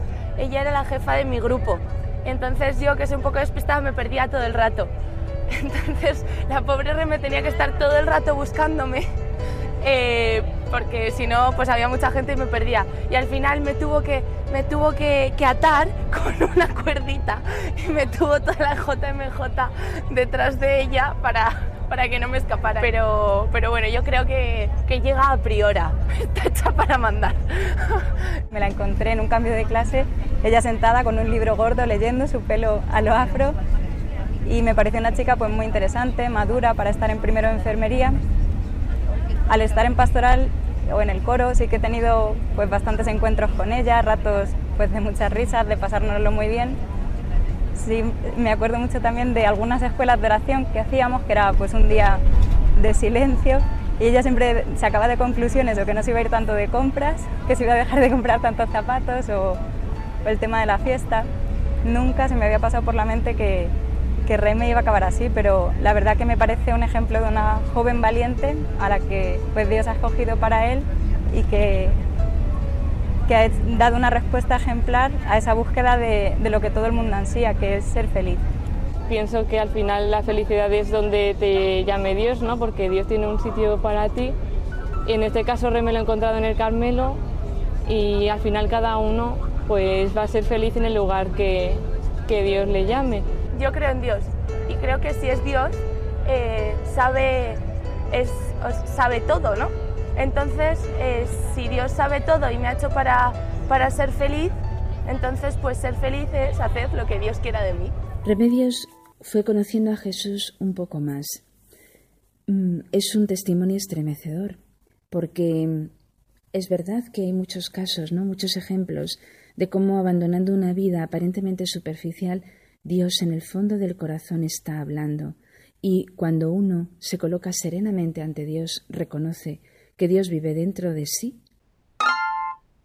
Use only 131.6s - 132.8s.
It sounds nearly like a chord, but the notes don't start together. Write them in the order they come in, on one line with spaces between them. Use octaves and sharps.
D#6 A5 F6 C6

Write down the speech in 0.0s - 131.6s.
ella era la jefa de mi grupo. Entonces yo, que soy un poco despistada, me perdía todo el rato. Entonces la pobre me tenía que estar todo el rato buscándome eh, porque si no, pues había mucha gente y me perdía. Y al final me tuvo que, me tuvo que, atar con una cuerdita y me tuvo toda la JMJ detrás de ella para, para que no me escapara. Pero, pero bueno, yo creo que, que llega a priori, está hecha para mandar. Me la encontré en un cambio de clase, ella sentada con un libro gordo leyendo, su pelo a lo afro, y me pareció una chica pues muy interesante, madura para estar en primero de enfermería al estar en pastoral o en el coro sí que he tenido pues bastantes encuentros con ella, ratos pues de muchas risas, de pasárnoslo muy bien. Sí, me acuerdo mucho también de algunas escuelas de oración que hacíamos, que era pues un día de silencio y ella siempre sacaba de conclusiones o que no se iba a ir tanto de compras, que se iba a dejar de comprar tantos zapatos o, el tema de la fiesta. Nunca se me había pasado por la mente que, que Reme iba a acabar así, pero la verdad que me parece un ejemplo de una joven valiente a la que pues, Dios ha escogido para él y que, que ha dado una respuesta ejemplar a esa búsqueda de, de lo que todo el mundo ansía, que es ser feliz pienso que al final la felicidad es donde te llame Dios, ¿no? Porque Dios tiene un sitio para ti. En este caso Re me lo he encontrado en el Carmelo y al final cada uno pues va a ser feliz en el lugar que, que Dios le llame. Yo creo en Dios y creo que si es Dios eh, sabe, es, sabe todo, ¿no? Entonces, eh, si Dios sabe todo y me ha hecho para, para ser feliz, entonces pues ser feliz es hacer lo que Dios quiera de mí. Remedios fue conociendo a Jesús un poco más. Mm, es un testimonio estremecedor, porque es verdad que hay muchos casos, ¿no? muchos ejemplos de cómo abandonando una vida aparentemente superficial, Dios en el fondo del corazón está hablando. Y cuando uno se coloca serenamente ante Dios, reconoce que Dios vive dentro de sí,